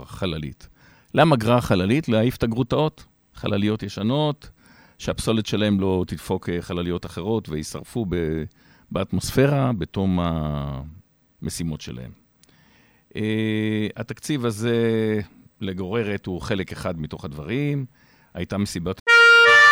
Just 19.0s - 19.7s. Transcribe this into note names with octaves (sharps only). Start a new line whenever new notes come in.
A#4
D5